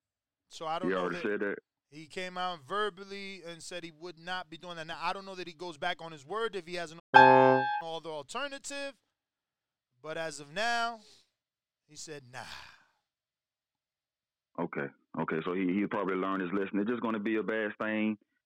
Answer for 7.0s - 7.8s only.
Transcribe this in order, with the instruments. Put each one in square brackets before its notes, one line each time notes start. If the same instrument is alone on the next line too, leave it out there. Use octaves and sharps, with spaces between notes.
[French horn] C3 [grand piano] G#5 A5 G6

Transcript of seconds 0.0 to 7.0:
So I don't know. He know. already that- said that. He came out verbally and said he would not be doing that. Now I don't know that he goes back on his word if he has an